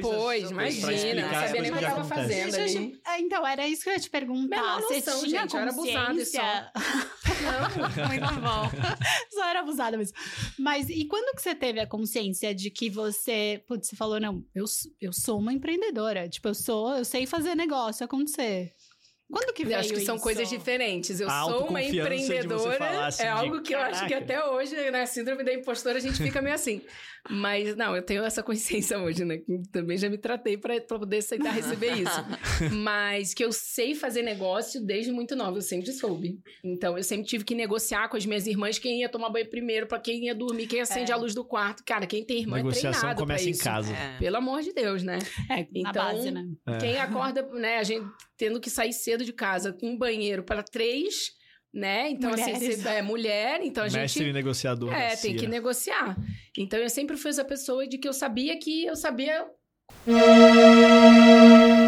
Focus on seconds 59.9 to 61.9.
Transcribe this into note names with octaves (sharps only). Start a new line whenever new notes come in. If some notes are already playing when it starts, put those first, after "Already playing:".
A#3 E5